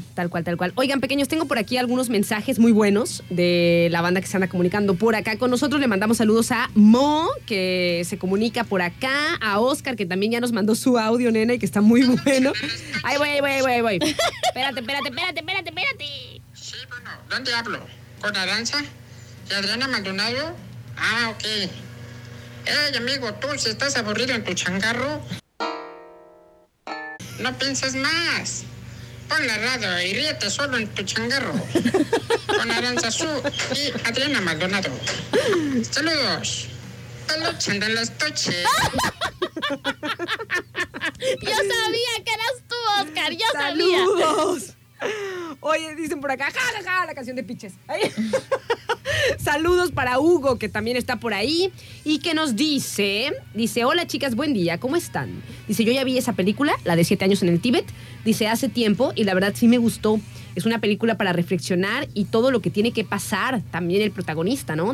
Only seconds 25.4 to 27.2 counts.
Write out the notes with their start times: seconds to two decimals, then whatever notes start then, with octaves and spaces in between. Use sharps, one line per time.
25.60 F3 D#4 E4 G4 A#4
26.87 D#3 A4 A5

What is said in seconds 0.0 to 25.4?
cual, tal cual, tal cual. Oigan, pequeños, tengo por aquí algunos mensajes muy buenos de la banda que se anda comunicando por acá con nosotros. Le mandamos saludos a Mo, que se comunica por acá, a Oscar, que también ya nos mandó su audio, nena, y que está muy bueno. Ahí voy, ahí voy, ahí voy, ahí voy. Espérate, espérate, espérate, espérate, espérate. Sí, bueno, ¿dónde hablo? ¿Con Aranza? ¿Y Adriana Maldonado? Ah, ok. Ey, amigo, tú si estás aburrido en tu changarro,